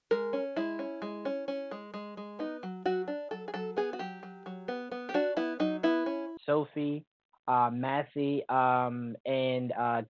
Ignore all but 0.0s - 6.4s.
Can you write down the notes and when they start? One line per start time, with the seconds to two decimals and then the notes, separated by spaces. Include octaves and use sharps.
0.11 G#3 A#4
0.33 C#4
0.56 G#3 E4
0.79 C#4
1.02 G#3
1.25 C#4
1.48 C#4
1.71 G#3
1.94 G#3
2.17 G#3
2.39 B3 D#4
2.63 F#3
2.86 F#3 F#4
3.08 D4
3.31 F#3 A4
3.48 G#4
3.54 F#3 A4
3.77 B3 G#4
3.93 F#4
3.99 F#3 G4
4.23 F#3
4.46 F#3
4.68 B3
4.91 B3
5.09 G4
5.14 D4 F#4
5.37 B3 E4
5.60 F#3 D#4
5.83 B3 E4
6.06 C#4